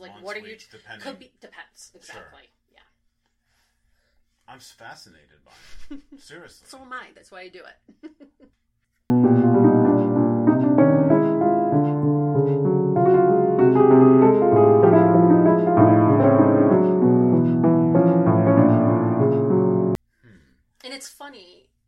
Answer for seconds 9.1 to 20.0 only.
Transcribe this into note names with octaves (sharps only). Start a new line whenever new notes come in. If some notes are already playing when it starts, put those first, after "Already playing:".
Already playing: B2
A#2 G4
F4
G3
D#4
A#2 D4
A#2 D4
C3 D#4
D4
D#3 C#4
G#3 E4
G#3 F4
D3
D3
C#3
F#3
C#3 F4
F#4
F4
G#3
C3 F#4
G#4
G4
C3
G#4
G#3 A4
F4
A2 G#4
G4
F3 G4
E4
F4
F3 E4
D#4
G#3 E4
F4
A2 D#4
E4
C#3 D4
C4
C#4
G#3 D#4
D4
F#3
B2
E3
E3
F3 C#4
A2
C#4
A#2 D4
A#2
C#3
F#3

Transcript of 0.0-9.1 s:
Like Months, what are weeks, you? depending. Could be depends exactly. Yeah. I'm fascinated by it. Seriously. So am I. That's why I do it.